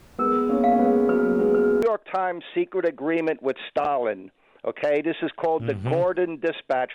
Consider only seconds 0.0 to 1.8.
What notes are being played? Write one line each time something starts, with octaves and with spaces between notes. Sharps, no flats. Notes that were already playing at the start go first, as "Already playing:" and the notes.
G#3 B3 A#4
A#3 C#4
F5
C#4
G#3 B3
F#3 A#3 B4
G#3 B3
B4